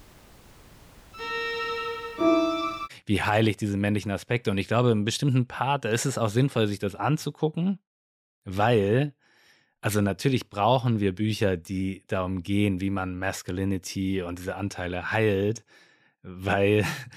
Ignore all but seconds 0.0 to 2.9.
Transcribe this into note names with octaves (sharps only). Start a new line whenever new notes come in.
A#4 E6
D#4 E4 D6 E6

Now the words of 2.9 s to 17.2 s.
wie heilig diese männlichen Aspekte. Und ich glaube, in bestimmten Part, da ist es auch sinnvoll, sich das anzugucken, weil also natürlich brauchen wir Bücher, die darum gehen, wie man Masculinity und diese Anteile heilt, weil